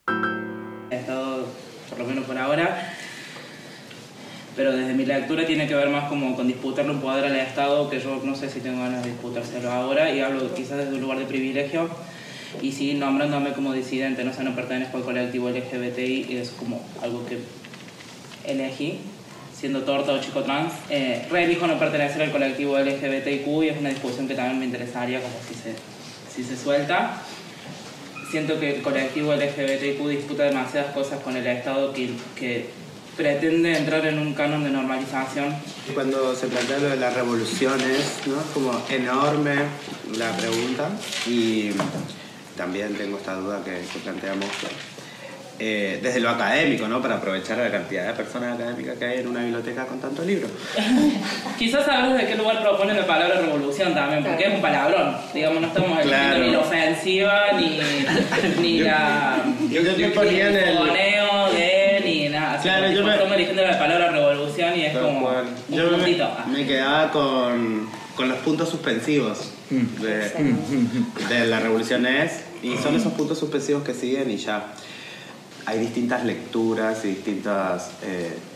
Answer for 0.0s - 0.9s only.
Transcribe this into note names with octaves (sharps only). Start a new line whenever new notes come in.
A2 F#3 E6 G6
E6 G6